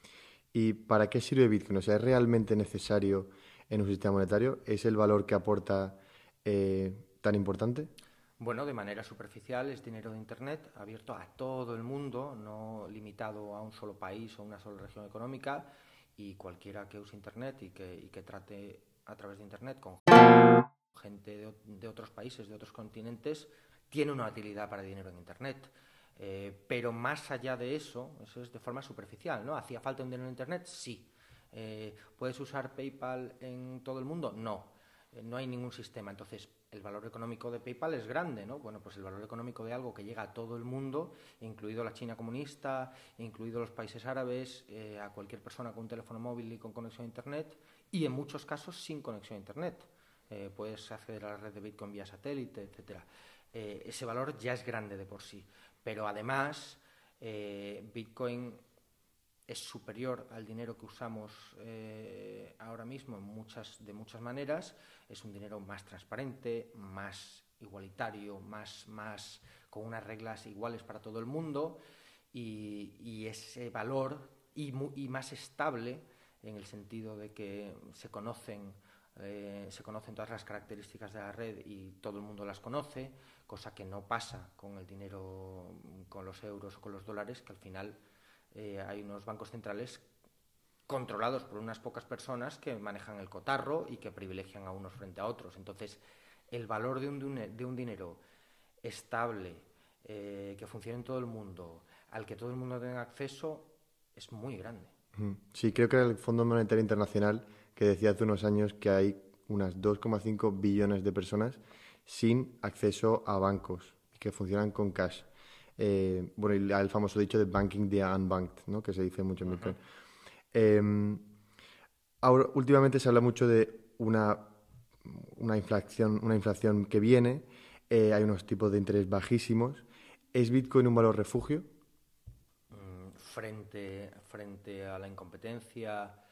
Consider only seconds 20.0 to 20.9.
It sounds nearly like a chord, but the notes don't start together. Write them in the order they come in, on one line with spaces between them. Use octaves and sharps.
F3 A#3 B2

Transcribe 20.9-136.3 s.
gente de, otros países, de otros continentes, tiene una utilidad para dinero en Internet. Eh, pero más allá de eso, eso es de forma superficial, ¿no? ¿Hacía falta un dinero en Internet? Sí. Eh, ¿Puedes usar PayPal en todo el mundo? No. Eh, no hay ningún sistema. Entonces, el valor económico de PayPal es grande, ¿no? Bueno, pues el valor económico de algo que llega a todo el mundo, incluido la China comunista, incluido los países árabes, a cualquier persona con un teléfono móvil y con conexión a Internet, y en muchos casos sin conexión a Internet. Eh, puedes acceder a la red de Bitcoin vía satélite, etcétera. Eh, ese valor ya es grande de por sí, pero además eh, Bitcoin es superior al dinero que usamos ahora mismo en muchas, de muchas maneras. Es un dinero más transparente, más igualitario, más, más con unas reglas iguales para todo el mundo y, ese valor y, y más estable en el sentido de que se conocen eh, se conocen todas las características de la red y todo el mundo las conoce, cosa que no pasa con el dinero, con los euros o con los dólares, que al final eh, hay unos bancos centrales controlados por unas pocas personas que manejan el cotarro y que privilegian a unos frente a otros. Entonces, el valor de un, de un dinero estable, eh, que funcione en todo el mundo, al que todo el mundo tenga acceso, es muy grande. Sí, creo que el Fondo Monetario Internacional que decía hace unos años que hay unas 2,5 billones de personas sin acceso a bancos que funcionan con cash. Eh, bueno, el famoso dicho de banking the unbanked, ¿no? que se dice mucho en Bitcoin. Em, ahora, últimamente se habla mucho de una, una, inflación, una inflación que viene, eh, hay unos tipos de interés bajísimos. ¿Es Bitcoin un valor refugio? Mm, frente, frente a la incompetencia